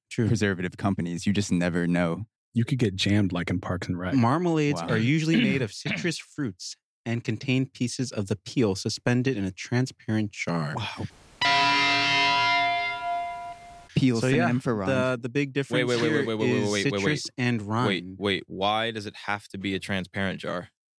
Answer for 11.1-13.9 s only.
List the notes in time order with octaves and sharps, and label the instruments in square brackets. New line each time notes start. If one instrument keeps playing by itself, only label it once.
[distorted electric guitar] F5 B5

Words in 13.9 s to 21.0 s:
Peel So, synonym yeah, for rhyme. The the big difference wait, wait, here wait, wait, wait, wait, is wait, wait, wait. citrus and rind. Wait, wait. Why does it have to be a transparent jar?